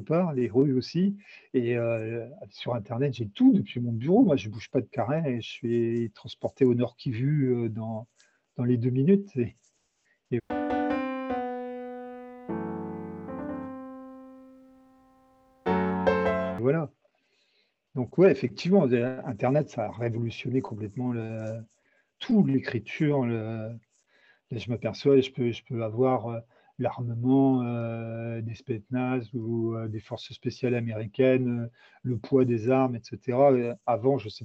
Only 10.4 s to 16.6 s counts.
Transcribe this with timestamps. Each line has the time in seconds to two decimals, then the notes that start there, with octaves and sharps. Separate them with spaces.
10.50 B3 D4
10.70 B3 D4
10.90 C4
11.30 B3
12.49 F#2 E3 A3
13.28 C4
13.39 D4
13.49 C4
15.66 F#2 F#3 A3 F#4 A4
16.07 A4 C5
16.25 C5 E5